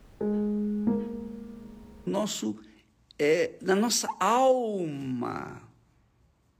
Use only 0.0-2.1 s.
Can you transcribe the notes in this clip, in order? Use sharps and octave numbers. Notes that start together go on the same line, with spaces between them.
G#3
A#3